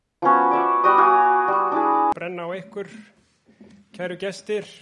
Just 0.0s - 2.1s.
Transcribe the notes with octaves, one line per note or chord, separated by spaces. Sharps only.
F3 B3 C#4 F#4
D5 E5 F#5
G3 F#4 D5 D#6
F#4 F5 G#5
G3 F#4
D4 E4 G#4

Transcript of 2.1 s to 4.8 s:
brenna á ykkur kæru gestir